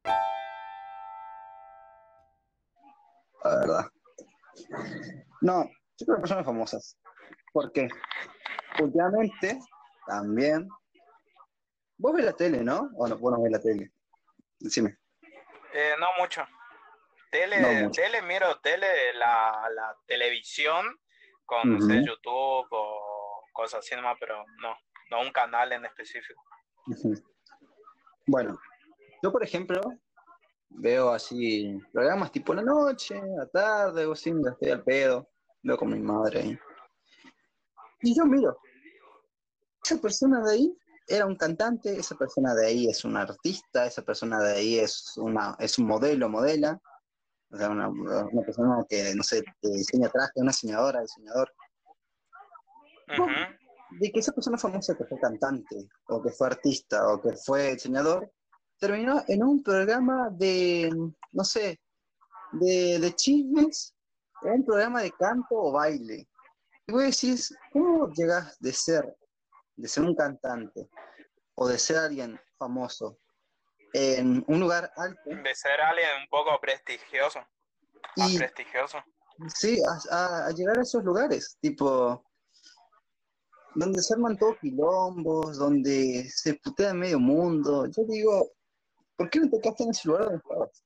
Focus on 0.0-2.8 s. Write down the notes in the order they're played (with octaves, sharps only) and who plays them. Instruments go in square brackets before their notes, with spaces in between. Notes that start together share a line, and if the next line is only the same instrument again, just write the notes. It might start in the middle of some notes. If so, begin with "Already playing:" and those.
[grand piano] E5 G5 A5